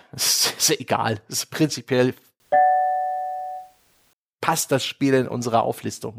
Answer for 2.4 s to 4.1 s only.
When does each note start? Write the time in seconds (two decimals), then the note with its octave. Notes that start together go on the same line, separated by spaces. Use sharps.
2.52 D5 F#5 A6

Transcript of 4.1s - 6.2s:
passt das Spiel in unserer Auflistung.